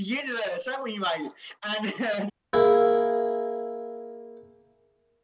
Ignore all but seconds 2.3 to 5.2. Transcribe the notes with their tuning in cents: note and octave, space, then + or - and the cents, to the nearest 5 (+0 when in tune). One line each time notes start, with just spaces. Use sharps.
A#3 +0 E4 +0 G#4 +0